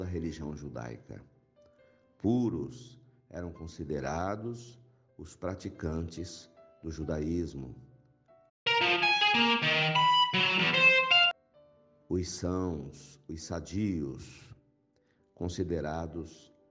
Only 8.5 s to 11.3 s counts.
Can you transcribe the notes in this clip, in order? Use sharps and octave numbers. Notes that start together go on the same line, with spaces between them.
A#4
F3
G#5
G#4
A#3
D#3
B5
F#3
E2
C5
F5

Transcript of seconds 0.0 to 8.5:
da religião judaica. Puros eram considerados os praticantes do judaísmo,